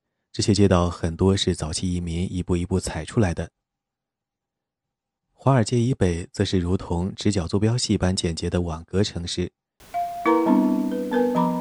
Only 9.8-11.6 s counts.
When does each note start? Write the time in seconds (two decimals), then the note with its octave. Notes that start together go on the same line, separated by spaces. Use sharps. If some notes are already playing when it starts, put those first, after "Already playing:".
9.94 F5
10.25 A#3 E4 A#4 B4 A#5 C6
10.46 G3 B3 C4 D4
10.92 B4
11.12 B3 A#4 B4 G#5
11.35 F3 B3 A#5 B5 D6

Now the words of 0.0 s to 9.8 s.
这些街道很多是早期移民一步一步踩出来的。华尔街以北则是如同直角坐标系般简洁的网格城市，